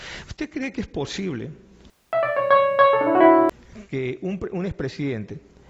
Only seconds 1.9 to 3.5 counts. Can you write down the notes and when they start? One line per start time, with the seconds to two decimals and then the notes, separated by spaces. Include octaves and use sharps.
2.13 E5
2.23 D5
2.36 C#5
2.51 C#5
2.79 C#5
2.93 A4
3.01 D4
3.07 E4
3.15 F#4
3.21 E4